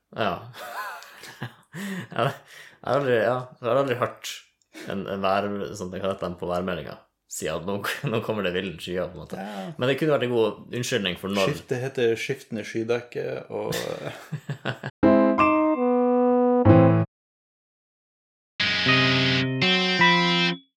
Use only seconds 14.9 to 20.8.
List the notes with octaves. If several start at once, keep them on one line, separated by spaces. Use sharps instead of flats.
G#3 C4 E4
D#4 C6 D6 E7
B3
A2 E3 C4
F#2 G#3
C3 D#5
F#3 C4
F3 B5